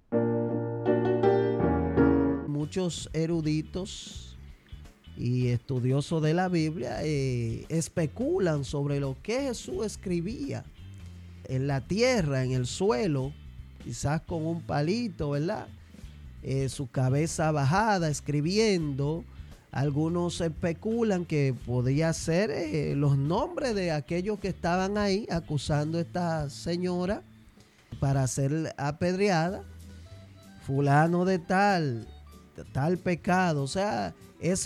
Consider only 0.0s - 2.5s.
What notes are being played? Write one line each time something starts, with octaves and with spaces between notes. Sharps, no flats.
A#2 A#3 D4
A#2 A#3 D4
A#2 A#3 D4 F#4
F#4
A#2 A#3 D4 G4
E2 C#3 E3 A#3 C#4
E2 C#3 E3 A#3 C#4 A#4